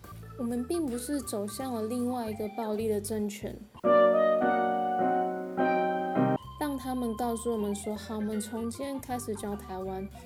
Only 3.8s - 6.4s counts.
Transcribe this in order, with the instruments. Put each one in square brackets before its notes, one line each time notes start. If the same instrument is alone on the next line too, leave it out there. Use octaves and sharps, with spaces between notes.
[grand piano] F#3 A#3 D4 [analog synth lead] D5
[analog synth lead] D#5
[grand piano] F#3 A#3 D4 [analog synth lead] F#5
[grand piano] F#3 C4 D#4
[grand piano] F#3 C4 D#4 [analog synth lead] G5
[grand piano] C3 D#3 G3 C4 D#4